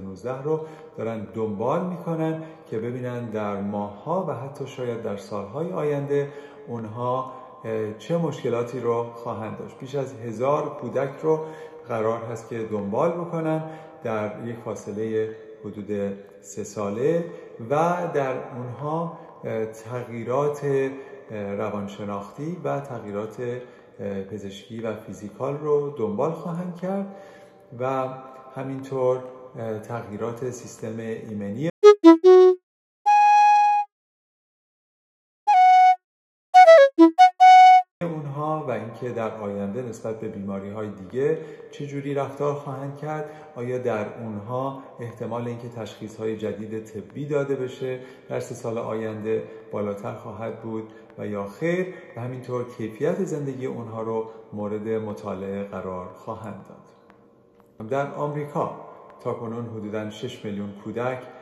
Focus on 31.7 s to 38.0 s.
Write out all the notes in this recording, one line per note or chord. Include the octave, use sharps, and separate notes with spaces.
G#4
E4
F#4
G#5
G#5
F#5
F#5
E5
C#5
E4
F#5
F#5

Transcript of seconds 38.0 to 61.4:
اونها و اینکه در آینده نسبت به بیماری های دیگه چجوری رفتار خواهند کرد آیا در اونها احتمال اینکه تشخیص های جدید طبی داده بشه در سه سال آینده بالاتر خواهد بود و یا خیر و همینطور کیفیت زندگی اونها رو مورد مطالعه قرار خواهند داد. در آمریکا تا کنون حدوداً 6 میلیون کودک